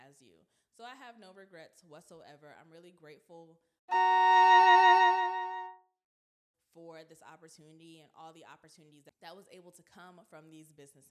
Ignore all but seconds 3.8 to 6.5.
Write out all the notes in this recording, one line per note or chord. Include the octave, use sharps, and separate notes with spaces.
F#4 A#5